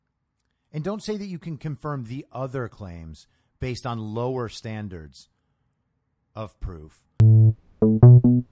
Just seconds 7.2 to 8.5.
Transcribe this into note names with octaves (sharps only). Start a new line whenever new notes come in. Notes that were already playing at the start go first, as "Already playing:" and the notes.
Already playing: A2
A2
B2
B2